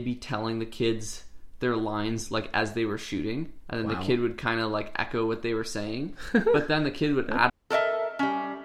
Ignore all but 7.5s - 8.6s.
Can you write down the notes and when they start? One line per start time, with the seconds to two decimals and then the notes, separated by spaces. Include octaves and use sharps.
7.70 A4 A#4 D#5 E5
8.19 G3 C#4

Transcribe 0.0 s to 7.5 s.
be telling the kids their lines like as they were shooting and then Wow. the kid would kind of like echo what they were saying but then the kid would add